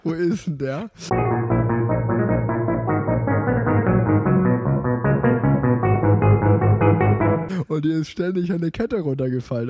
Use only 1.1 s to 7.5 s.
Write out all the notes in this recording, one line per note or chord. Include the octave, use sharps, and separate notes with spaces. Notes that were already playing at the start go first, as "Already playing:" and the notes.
A#1 F#4
G#4
F#4
A#2
A#1 E4
A#2
A#1 D#4
A#2 F#3
G#3
A#1 D#4
A#2 E4
A#1 E4
G#2 D#3 F#4
A#1 D#4
G#2 D#3 C#4
A#1 B3
A#3
G#2 D#3 B3
A#3
A#1 F#3
G#2 D#3
C#2 F#3
B2
C#2
B2
C#2 G#3
B2 A#3
C#2 C#4
B2
G#1 F#4
G#2 E3
G#1 G#4
G#2 E3
G#1 F#4
G#2 E3 G#4
G#1 F#4
G#2 E3 E4